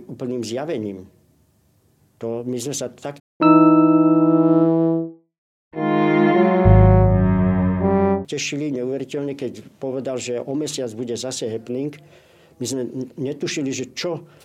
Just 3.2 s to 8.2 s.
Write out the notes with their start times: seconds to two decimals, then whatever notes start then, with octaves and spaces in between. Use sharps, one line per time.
3.42 E3 D#4 E6
5.76 D#3 G#3 F4
6.35 F#3
6.65 G#1
7.00 F#2
7.81 G3